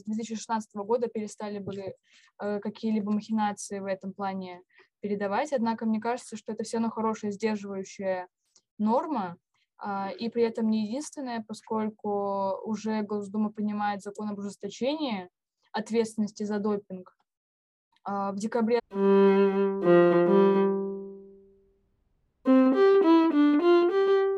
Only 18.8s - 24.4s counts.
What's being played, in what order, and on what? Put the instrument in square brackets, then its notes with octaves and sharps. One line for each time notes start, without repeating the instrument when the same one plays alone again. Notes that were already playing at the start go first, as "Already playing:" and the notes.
[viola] G3
F3
G3
C4
G4
E4
D4
F4
G4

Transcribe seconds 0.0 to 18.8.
2016 года перестали бы а, какие-либо махинации в этом плане передавать. Однако мне кажется, что это все равно хорошая сдерживающая норма, а, и при этом не единственное, поскольку уже Госдума принимает закон об ужесточении ответственности за допинг. А, в декабре